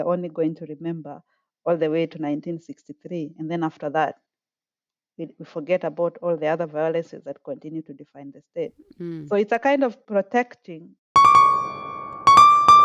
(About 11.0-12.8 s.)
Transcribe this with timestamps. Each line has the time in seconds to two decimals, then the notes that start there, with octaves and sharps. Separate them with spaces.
11.16 C#6
11.25 D6
11.35 C#6
12.27 C#6
12.37 D6
12.68 D6